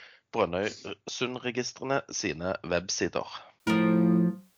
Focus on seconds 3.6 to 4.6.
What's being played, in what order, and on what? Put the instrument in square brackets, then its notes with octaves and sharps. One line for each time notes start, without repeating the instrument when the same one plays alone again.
[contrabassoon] A2 [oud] F3 A#4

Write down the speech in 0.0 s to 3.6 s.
Brønnøysundregistrene sine websider.